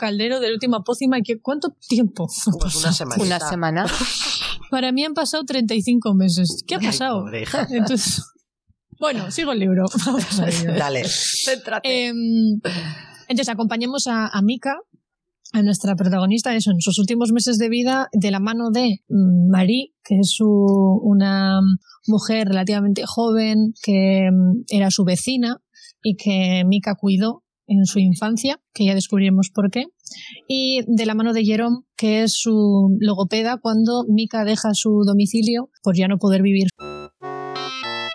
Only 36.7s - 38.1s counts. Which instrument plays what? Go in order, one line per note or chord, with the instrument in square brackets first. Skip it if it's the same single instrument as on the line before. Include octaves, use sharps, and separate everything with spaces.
[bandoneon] D2 E6
C#3 F#4
[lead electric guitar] C4
[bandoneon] A#2 A5 [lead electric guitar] E5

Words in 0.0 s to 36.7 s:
caldero, de la última pócima. ¿qué- ¿Cuánto tiempo? Pues una semana. Una semana. Para mí han pasado 35 meses. ¿Qué ha Ay, pasado? hija. Entonces, bueno, sigo el libro. Vamos a ello. Dale. Céntrate. Em, entonces, acompañamos a, a Mika, a nuestra protagonista, eso, en sus últimos meses de vida, de la mano de mm, Marie, que es su, una mujer relativamente joven, que mm, era su vecina y que Mika cuidó en su infancia, que ya descubriremos por qué. Y de la mano de Jerome, que es su logopeda cuando Mika deja su domicilio por ya no poder vivir